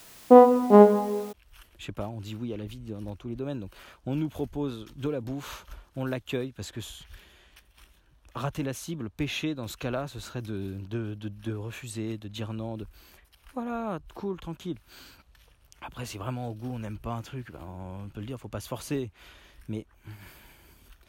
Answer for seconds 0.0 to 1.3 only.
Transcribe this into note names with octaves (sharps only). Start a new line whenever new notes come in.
B3
G#3